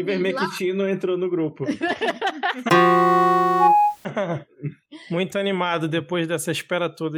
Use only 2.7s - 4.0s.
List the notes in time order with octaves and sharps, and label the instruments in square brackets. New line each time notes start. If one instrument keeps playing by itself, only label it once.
[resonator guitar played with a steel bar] F3 [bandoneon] F#4
[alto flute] G#5